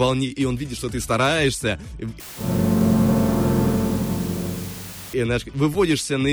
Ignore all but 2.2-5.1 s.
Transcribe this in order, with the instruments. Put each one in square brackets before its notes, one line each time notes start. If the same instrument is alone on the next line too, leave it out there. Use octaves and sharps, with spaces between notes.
[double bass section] G1 F#2 C3 F3 A3